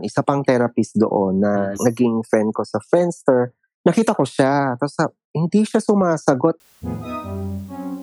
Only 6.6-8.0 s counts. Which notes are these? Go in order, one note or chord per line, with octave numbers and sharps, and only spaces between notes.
E2 A2 D#3 F3 B3 G#4
B3 D#4 E5 D#6
F#2 G3
F#3 C4 C#4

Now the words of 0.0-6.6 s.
Isa pang therapist doon na naging friend ko sa Friendster. Nakita ko siya. Tapos sa- hindi siya sumasagot.